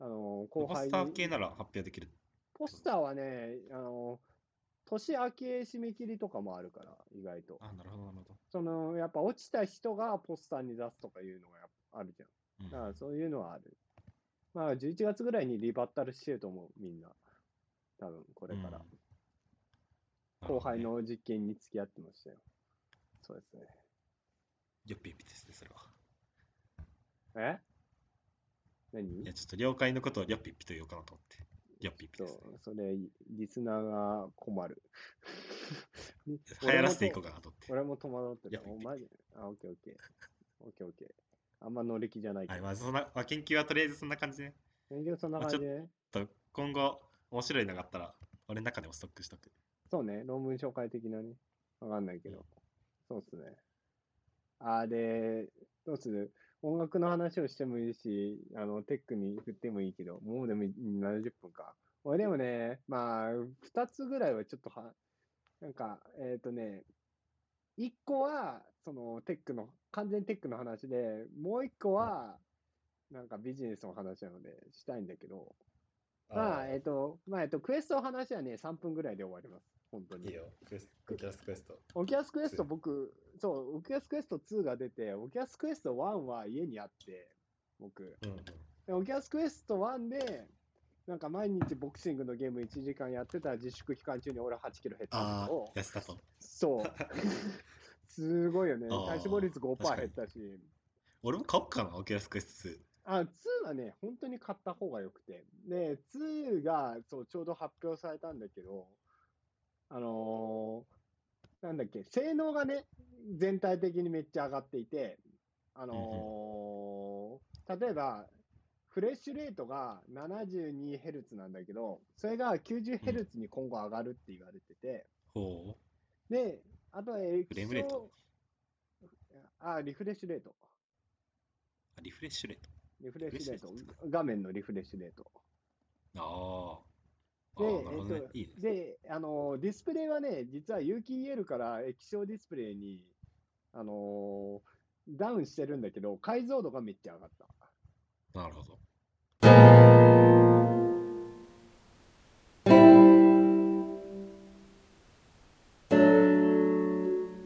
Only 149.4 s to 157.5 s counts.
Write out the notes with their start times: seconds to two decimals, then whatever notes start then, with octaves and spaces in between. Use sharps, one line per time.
149.43 A#2 F3 G#3 B3
152.66 G3 C4 E4
155.91 F#3 A3 D4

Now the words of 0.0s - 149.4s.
あのー後ポ輩にスター系なら発表できる。ポスターはね、あのー年明け締め切りとかもあるから、意外と。あ、なるほど、なるほど。その、やっぱ落ちた人がポスターに出すとかいうのがあるじゃん。うんだからそういうのはある。まあ、11月ぐらいにリバッタルしてると思う、みんな。多分、これから。うん後輩。の実験に付き合ってましたよ。そうですね。よっぴっぴですね、それは。え？何？いや、ちょっと了解のことをよっぴっぴと言おうかなと思って。よっぴっぴそですね。う、それ、リスナーが困る。流行らせていこうかなと思って。俺も戸惑ってた。いやおマジあ、オッケーオッケー。オッケーオッケー。あんま乗り気じゃないけはい、ど。まあ、そんな、まあ、研究はとりあえずそんな感じね。研究そんな感じで、ね。と今後、面白いのがあったら、俺の中でもストックしとく。そうね、論文紹介的なね。わかんないけど。そうっすね。あーで、どうする？音楽の話をしてもいいし、あの、テックに振ってもいいけど、もうでも70分か。俺でもね、まあ、2つぐらいはちょっとは、なんか、えっ、とね、1個は、その、テックの、完全テックの話で、もう1個は、なんかビジネスの話なので、したいんだけど、まあ、えっ、と、まあ、えっ、と、 Quest の話はね、3分ぐらいで終わります。本当に。いいよ。Quest、Oculus Quest。Oculus Quest 2僕、そう、 Oculus Quest 2が出て、オキュラスクエスト1 は家にあって、僕。うんうん。で Oculus Quest 1で、なんか毎日ボクシングのゲーム1時間やってたら自粛期間中に俺は8キロ減ったんだあけどあ、、痩せたと。そう。すごいよね。体脂肪率5%確かに減ったし。俺も買おうかな、 Oculus Questあ、2はね、本当に買った方がよくて。で、2がそうちょうど発表されたんだけど、あのーなんだっけ、性能がね、全体的にめっちゃ上がっていて、あのー例えば、フレッシュレートが 72Hz なんだけど、それが 90Hz に今後上がるって言われてて、ほ で、あとは液フレームレートあ、リフレッシュレート。リフレッシュレート。リフレッシュレート。画面のリフレッシュレート。ああ。で、ね。えっといいであの、ディスプレイはね、実は有機 EL から液晶ディスプレイに、あのーダウンしてるんだけど、解像度がめっちゃ上がった。なるほど。